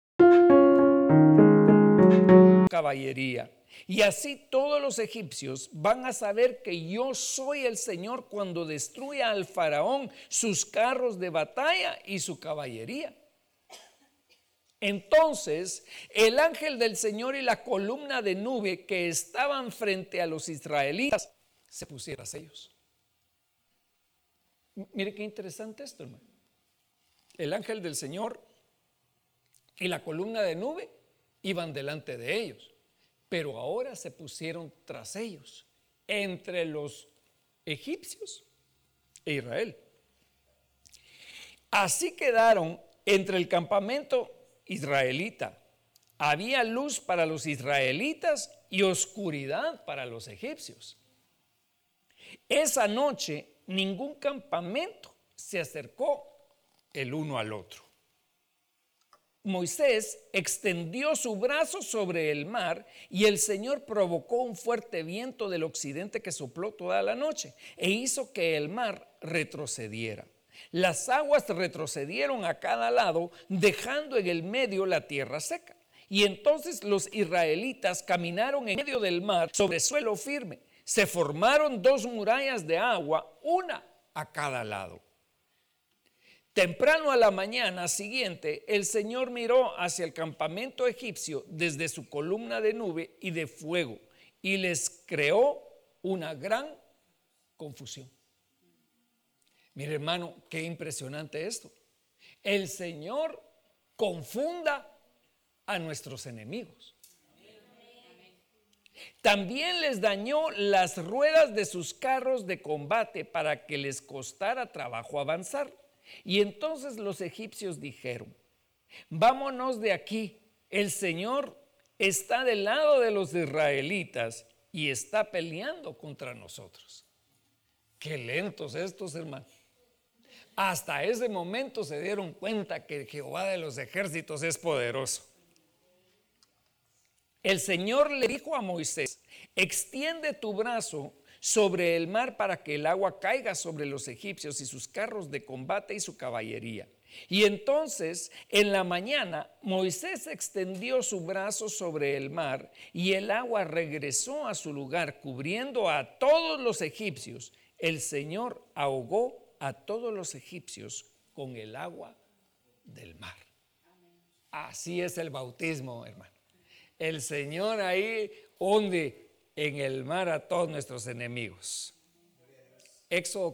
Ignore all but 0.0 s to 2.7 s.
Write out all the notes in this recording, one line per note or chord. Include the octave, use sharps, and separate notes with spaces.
F4
C#4
C#4
D#3
G#3
G#3
F#3
F#3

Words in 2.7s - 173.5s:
caballería. Y así todos los egipcios van a saber que yo soy el Señor cuando destruya al faraón, sus carros de batalla y su caballería. Entonces el ángel del Señor y la columna de nube que estaban frente a los israelitas se pusieron a ellos. Mire qué interesante esto, hermano el ángel del Señor y la columna de nube iban delante de ellos, pero ahora se pusieron tras ellos, entre los egipcios e Israel. Así quedaron entre el campamento israelita. Había luz para los israelitas y oscuridad para los egipcios. Esa noche ningún campamento se acercó el uno al otro. Moisés extendió su brazo sobre el mar y el Señor provocó un fuerte viento del occidente que sopló toda la noche e hizo que el mar retrocediera. Las aguas retrocedieron a cada lado, dejando en el medio la tierra seca. Y entonces los israelitas caminaron en medio del mar sobre suelo firme. Se formaron dos murallas de agua, una a cada lado. Temprano a la mañana siguiente, el Señor miró hacia el campamento egipcio desde su columna de nube y de fuego y les creó una gran confusión. Mire hermano, qué impresionante esto. El Señor confunda a nuestros enemigos. También les dañó las ruedas de sus carros de combate para que les costara trabajo avanzar. Y entonces los egipcios dijeron, vámonos de aquí, el Señor está del lado de los israelitas y está peleando contra nosotros. Qué lentos estos hermanos. Hasta ese momento se dieron cuenta que Jehová de los ejércitos es poderoso. El Señor le dijo a Moisés, extiende tu brazo sobre el mar para que el agua caiga sobre los egipcios y sus carros de combate y su caballería. Y entonces en la mañana Moisés extendió su brazo sobre el mar y el agua regresó a su lugar cubriendo a todos los egipcios. El Señor ahogó a todos los egipcios con el agua del mar. Así es el bautismo, hermano. El Señor ahí hunde en el mar a todos nuestros enemigos. Éxodo